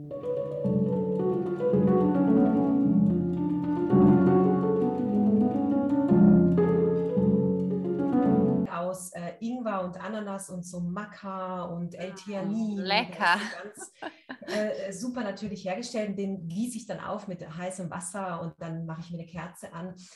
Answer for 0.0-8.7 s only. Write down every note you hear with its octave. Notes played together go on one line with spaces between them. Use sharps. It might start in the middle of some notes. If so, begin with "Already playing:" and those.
Already playing: D3
C#5
B4
C#5
D5
F#2 D3 A4
B4
A4
F#4
F4
F4
B4
F#2 D3 G#4
F#4
D4
C#4
A3
B3
A3
C#4
F2 C#3 D4
F4
D4
D4
D4
F4
F#2 C#3 F#4
D4
F4
F#4
G#4
A4
B3
G#2 B3
G#3
A3
B3
C#4
C#4
D4
F2 C#3 F4
G#4
A4
B4
F#2 C#3 A4
G#4
F4
C#4
B3
F#2 C#3 A3